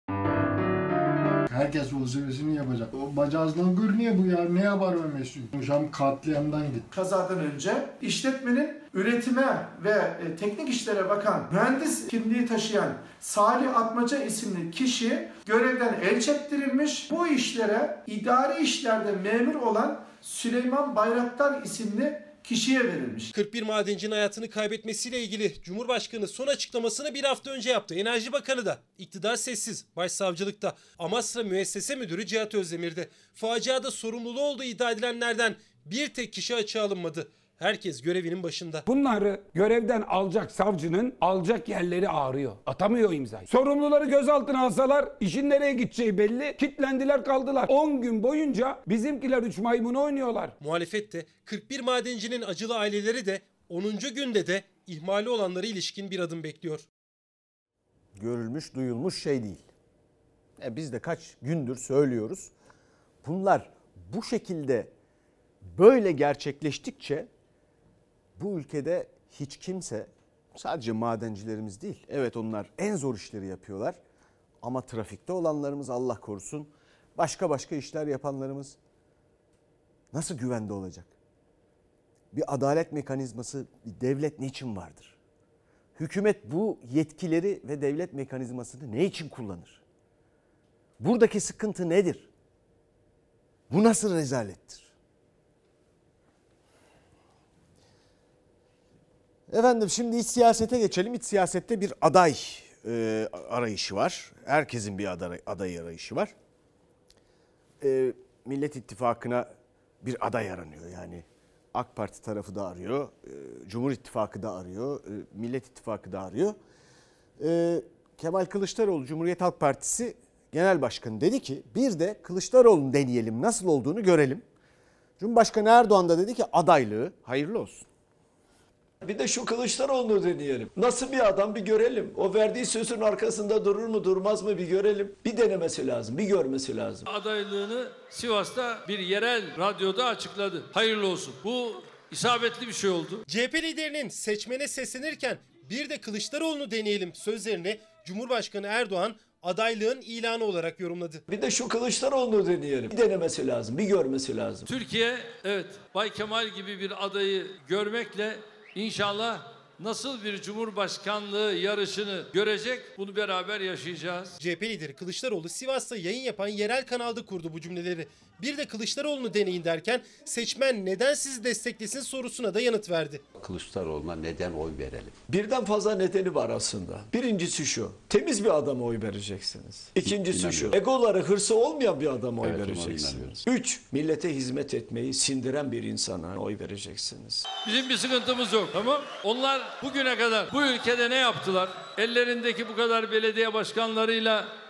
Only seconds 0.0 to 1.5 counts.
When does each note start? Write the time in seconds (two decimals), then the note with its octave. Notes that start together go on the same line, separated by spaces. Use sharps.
0.08 G2
0.24 G#1 D4 E4
0.41 G#1
0.58 F#3
0.74 D3
0.89 D3 D#4 F4
1.05 D3 E4
1.16 D#4
1.22 G3 D4 E4